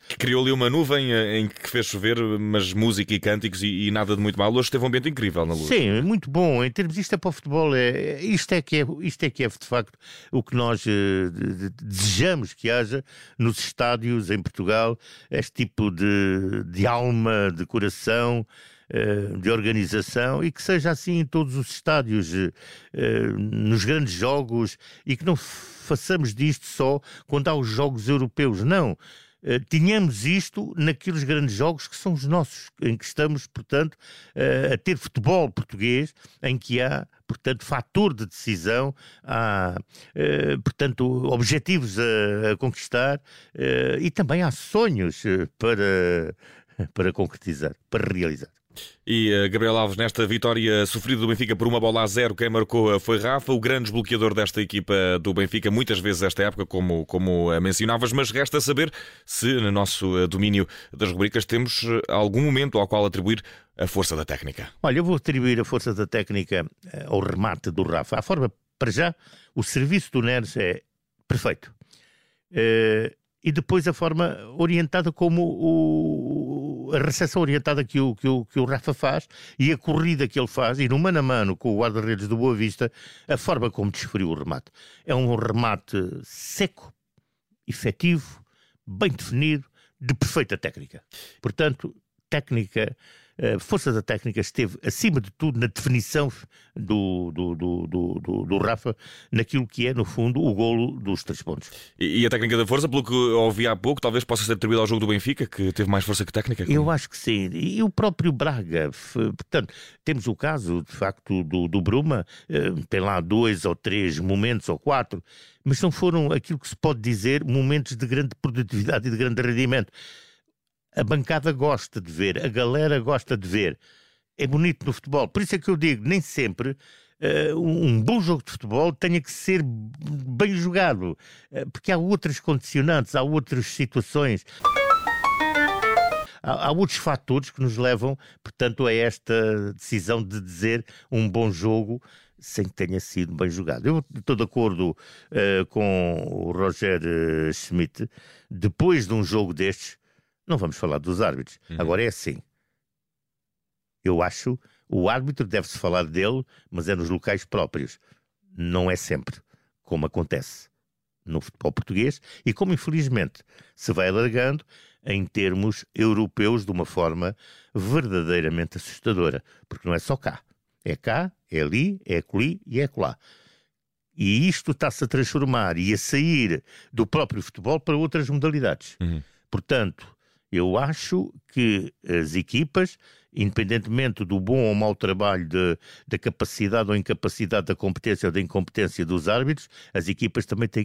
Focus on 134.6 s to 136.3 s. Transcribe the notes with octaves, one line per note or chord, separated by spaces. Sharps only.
D6
C#5
E6
A#5
C#6
D#4
D4
G4
A3
F5
D#5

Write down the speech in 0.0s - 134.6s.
Criou ali uma nuvem eh, em que fez chover, mas música e cânticos e, e, nada de muito mal. Hoje teve um ambiente incrível na luz. Sim, muito bom. Em termos, isto é para o futebol, é, isto, é que é, isto é que é de facto o que nós de, desejamos que haja nos estádios em Portugal, este tipo de, de alma, de coração. Uh, de organização e que seja assim em todos os estádios, nos grandes jogos e que não façamos disto só quando há os jogos europeus. Não. Uh, tínhamos isto naqueles grandes jogos que são os nossos, em que estamos, portanto, uh, a ter futebol português, em que há, portanto, fator de decisão, há, uh, portanto, objetivos a, a conquistar e também há sonhos para, para concretizar, para realizar. E uh, Gabriel Alves, nesta vitória sofrida do Benfica por uma bola a zero, quem marcou foi Rafa, o grande desbloqueador desta equipa do Benfica, muitas vezes esta época, como, como mencionavas, mas resta saber se no nosso eh, domínio das rubricas temos eh, algum momento ao qual atribuir a força da técnica. Olha, eu vou atribuir a força da técnica ao remate do Rafa. A forma, para já, o serviço do Neres é perfeito. E depois a forma orientada como o, a recepção orientada que o, que, o, que o Rafa faz e a corrida que ele faz, e no mano a mano com o guarda-redes do Boa Vista, a forma como desferiu o remate. É um remate seco, efetivo, bem definido, de perfeita técnica. Portanto, técnica a força da técnica esteve, acima de tudo, na definição do, do, do, do, do Rafa, naquilo que é, no fundo, o golo dos três pontos. E, e, a técnica da força, pelo que ouvi há pouco, talvez possa ser atribuída ao jogo do Benfica, que teve mais força que técnica? Eu acho que sim. E o próprio Braga. Portanto, temos o caso, de facto, do, do Bruma, eh, tem lá dois ou três momentos, ou quatro, mas não foram aquilo que se pode dizer momentos de grande produtividade e de grande rendimento a bancada gosta de ver, a galera gosta de ver. É bonito no futebol. Por isso é que eu digo, nem sempre uh, um bom jogo de futebol tenha que ser bem jogado, uh, porque há outras condicionantes, há outras situações,